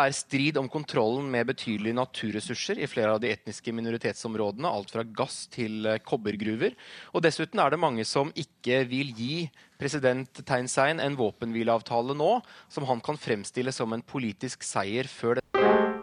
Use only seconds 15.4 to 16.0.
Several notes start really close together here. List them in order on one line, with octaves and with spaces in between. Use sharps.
G4 C5 G#3 F#4 A3